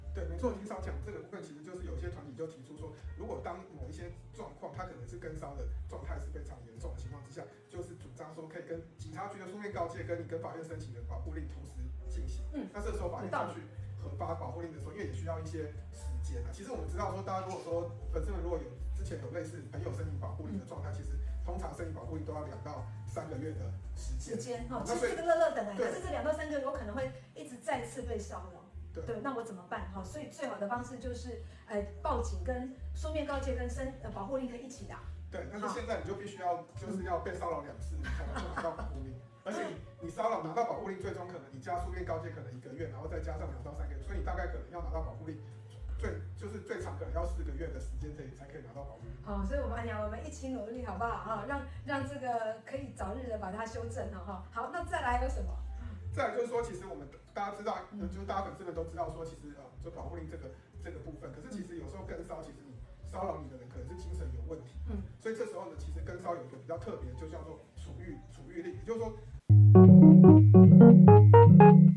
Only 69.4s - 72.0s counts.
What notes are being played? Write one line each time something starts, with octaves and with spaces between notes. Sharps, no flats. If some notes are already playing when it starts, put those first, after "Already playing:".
G#2
F#3 F#4
D#3 F#3
D#4
F#4
G#2 D#4
F#3 F#4
D#3 F#3
A#3 A#4
G#2 G#4 G#5
A#4 A#5
D#3 F#3
G#4 G#5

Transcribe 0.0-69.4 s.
对，没错。庭长讲这个部分，其实就是有些团体就提出说，如果当某一些状况，它可能是跟骚的状态是非常严重的情况之下，就是主张说可以跟警察局的书面告诫，跟你跟法院申请的保护令同时进行。嗯，那这时候法院上去核发保护令的时候，因为也需要一些时间啊。其实我们知道说，大家如果说粉丝们如果有之前有类似朋友申请保护令的状态，其实。通常申请保护令都要两到三个月的时间。时间哈，其实这个乐乐等哎，可是这两到三个月我可能会一直再次被骚扰。对，对，那我怎么办哈？所以最好的方式就是，呃，报警跟书面告诫跟申呃保护令可以一起打。对，但是现在你就必须要就是要被骚扰两次，你 才能够拿到保护令。而且你你骚扰拿到保护令，最终可能你加书面告诫可能一个月，然后再加上两到三个月，所以你大概可能要拿到保护令。最就是最长可能要四个月的时间，可以才可以拿到保护令。好，所以我们安娘，我们一起努力，好不好？哈，让让这个可以早日的把它修正了哈。好，那再来还有什么？再来就是说，其实我们大家知道，就是大家粉丝们都知道说，其实呃，就保护令这个这个部分，可是其实有时候跟骚，其实你骚骚扰你的人可能是精神有问题。嗯，所以这时候呢，其实跟骚有一个比较特别，就叫做处遇处遇令，也就是说。